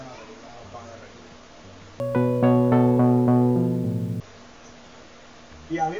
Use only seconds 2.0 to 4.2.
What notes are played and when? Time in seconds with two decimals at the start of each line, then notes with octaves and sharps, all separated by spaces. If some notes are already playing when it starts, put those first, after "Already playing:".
Already playing: B2 C#5
2.15 B2 B4
2.43 B2 C#5
2.72 B2 A4
3.00 B2
3.28 B2
3.56 F3
3.84 A2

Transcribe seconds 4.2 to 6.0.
Y a mí